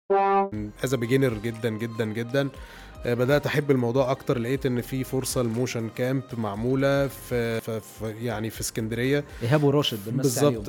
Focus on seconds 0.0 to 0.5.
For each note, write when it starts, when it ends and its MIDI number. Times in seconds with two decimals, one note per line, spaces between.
0.11 0.39 55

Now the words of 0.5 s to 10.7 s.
as beginner جدا جدا جدا بدأت أحب الموضوع أكتر لقيت إن في فرصة ال Motion Camp معمولة في, في, في يعني في اسكندرية إيهاب وراشد. بالظبط